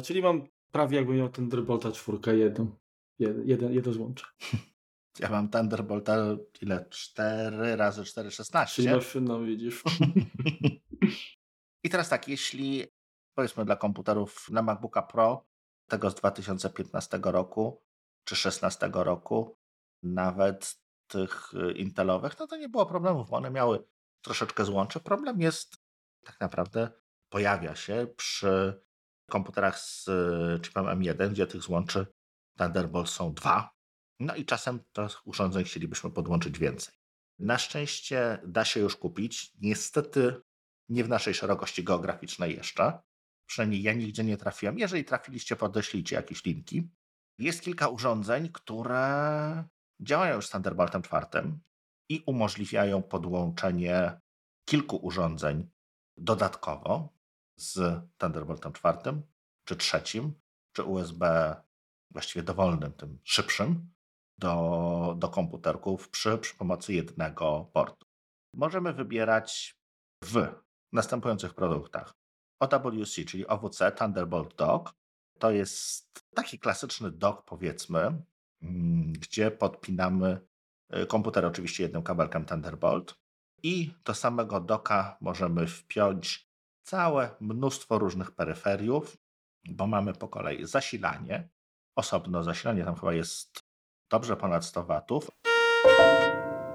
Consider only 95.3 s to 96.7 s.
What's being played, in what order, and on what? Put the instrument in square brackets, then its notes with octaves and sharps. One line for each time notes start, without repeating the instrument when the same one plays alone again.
[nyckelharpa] A#4
[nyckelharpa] A#4 [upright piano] C5
[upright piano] E5